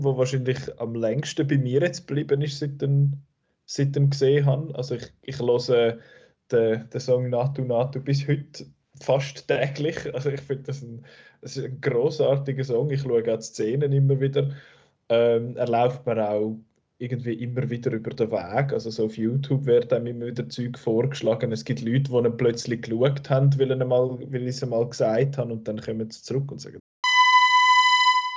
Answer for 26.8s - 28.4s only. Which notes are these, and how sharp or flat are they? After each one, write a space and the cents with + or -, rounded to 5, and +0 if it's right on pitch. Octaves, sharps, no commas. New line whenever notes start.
B5 +25